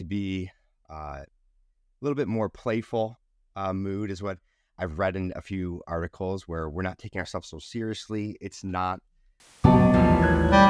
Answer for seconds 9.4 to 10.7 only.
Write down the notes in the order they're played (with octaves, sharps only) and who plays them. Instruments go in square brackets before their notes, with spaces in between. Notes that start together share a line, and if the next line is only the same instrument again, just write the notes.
[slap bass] B2 B3 C4 [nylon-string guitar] F#3 [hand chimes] D#5 A5 D6
[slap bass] A1 D#2 B2 [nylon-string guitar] E3 F3 G3
[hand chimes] C#5 F#6 G#6
[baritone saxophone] G3